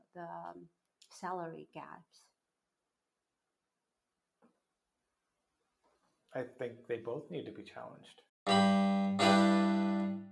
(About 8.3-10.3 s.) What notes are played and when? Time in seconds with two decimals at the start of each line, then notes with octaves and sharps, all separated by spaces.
8.47 G2 G4 B5
9.19 G2 D4 E4 G4 B4 D5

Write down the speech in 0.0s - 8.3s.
the um, salary gaps? I think they both need to be challenged.